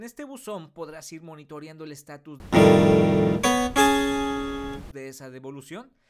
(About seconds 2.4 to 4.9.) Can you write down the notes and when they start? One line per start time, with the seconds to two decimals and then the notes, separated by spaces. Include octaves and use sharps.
2.53 F2 A2 D#3 G3
3.44 B3 B4 C#5
3.76 C#4 G#4 G#5 A5 D#6